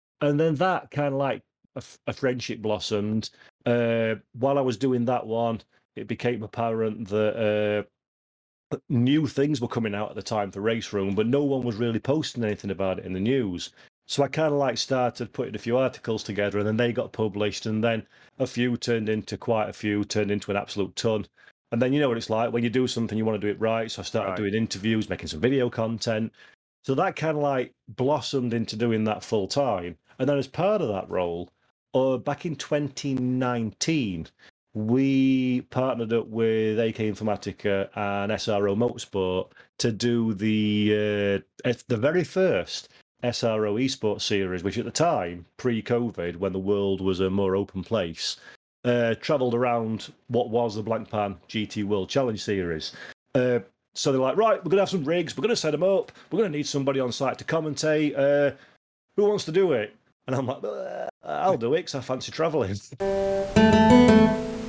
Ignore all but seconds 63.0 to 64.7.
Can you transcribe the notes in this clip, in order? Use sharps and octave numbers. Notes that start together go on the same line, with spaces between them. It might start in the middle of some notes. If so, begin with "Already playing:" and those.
Already playing: G3
A3
A3
B3
A3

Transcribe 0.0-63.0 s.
And then that kind of like a, f- a friendship blossomed. Uh, while I was doing that one, it became apparent that uh, new things were coming out at the time for RaceRoom, but no one was really posting anything about it in the news. So I kind of like started putting a few articles together, and then they got published, and then a few turned into quite a few, turned into an absolute ton. And then you know what it's like when you do something, you want to do it right. So I started Right. doing interviews, making some video content. So that kind of like blossomed into doing that full time. And then as part of that role, uh, back in 2019, we partnered up with AK Informatica and SRO Motorsport to do the uh, the very first SRO esports series, which at the time, pre-COVID, when the world was a more open place, uh, travelled around what was the Blancpain GT World Challenge Series. Uh, so they're like, right, we're going to have some rigs, we're going to set them up, we're going to need somebody on site to commentate. Uh, who wants to do it? And I'm like, I'll do it because I fancy travelling. I'm